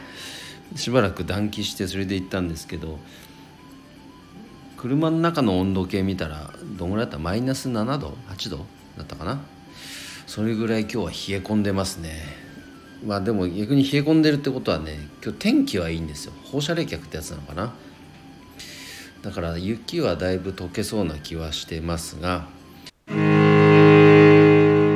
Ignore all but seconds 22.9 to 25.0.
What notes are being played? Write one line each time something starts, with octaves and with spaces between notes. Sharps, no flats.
G#2 D#3 G#3